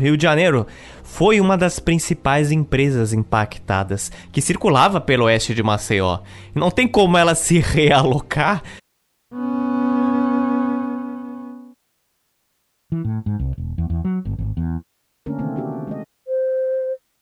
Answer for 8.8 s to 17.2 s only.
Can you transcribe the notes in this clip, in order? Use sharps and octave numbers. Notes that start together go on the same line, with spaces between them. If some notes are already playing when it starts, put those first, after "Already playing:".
B3 C#4
E3
A2
G#2
C2
E1
E2
E2
F#3
G1
G#1
E2
D3 A3 A#3 C#4 D4 A#4
C3 D#3 E3 A3 A#3 C4
D4 F#4 G4
B3
G#3 A3 D#5
C5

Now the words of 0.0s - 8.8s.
Rio de Janeiro, foi uma das principais empresas impactadas, que circulava pelo oeste de Maceió. Não tem como ela se realocar,